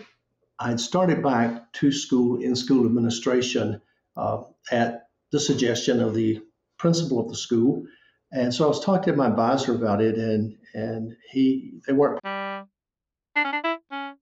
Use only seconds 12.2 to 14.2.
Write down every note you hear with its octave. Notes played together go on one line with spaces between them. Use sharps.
G3
D4
C#4
D4
E4
C#4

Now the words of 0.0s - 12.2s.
I had started back to school in school administration uh, at the suggestion of the principal of the school. And so I was talking to my advisor about it, and and he they weren't